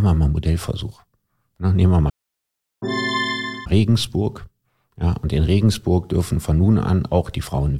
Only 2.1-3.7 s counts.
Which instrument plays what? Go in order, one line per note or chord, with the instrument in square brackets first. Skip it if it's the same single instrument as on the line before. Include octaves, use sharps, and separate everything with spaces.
[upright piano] A2 C3 F#3 [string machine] C6 A6